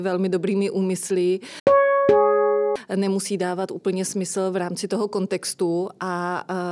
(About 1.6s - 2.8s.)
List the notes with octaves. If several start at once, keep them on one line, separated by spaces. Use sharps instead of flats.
C#5
G#4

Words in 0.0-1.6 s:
velmi dobrými úmysly,